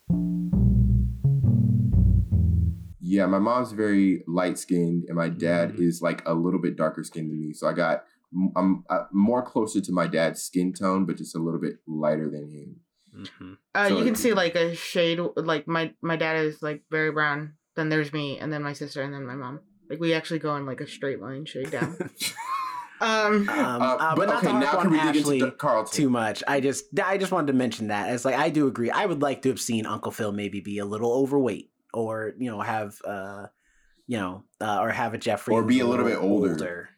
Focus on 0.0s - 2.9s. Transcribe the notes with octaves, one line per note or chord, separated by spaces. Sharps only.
F3 D4
B1 A#2 F3 G3
C#3
G#2 B2 G3 A#3
A#1 F#2 F3 F#3
E2 G#2